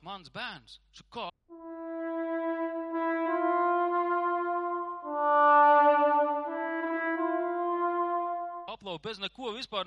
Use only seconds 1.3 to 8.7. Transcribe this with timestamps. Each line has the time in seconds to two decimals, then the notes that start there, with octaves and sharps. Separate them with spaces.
1.51 E4
2.93 E4
3.28 F4
5.05 D4
6.46 E4
6.82 E4
7.17 F4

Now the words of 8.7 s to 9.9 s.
aplaup bez neko vispār